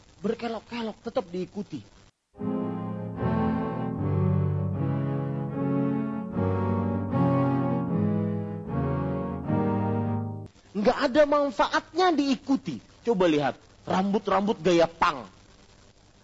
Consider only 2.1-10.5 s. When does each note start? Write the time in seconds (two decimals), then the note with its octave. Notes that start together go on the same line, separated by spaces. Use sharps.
2.38 A2 F3 G#3 C4
3.17 E2 B2 F#3 A3 C4
3.96 G2 D3 F#3
4.74 C#3 E3 G#3
5.52 C#3 F#3 A3 C#4
6.31 G2 D3 F#3 A#3 C#4
7.09 C3 F3 A#3 C#4
7.87 G#2 E3 G#3
8.66 E2 C#3 F#3 A#3 C#4
9.44 G#2 D#3 G3 A#3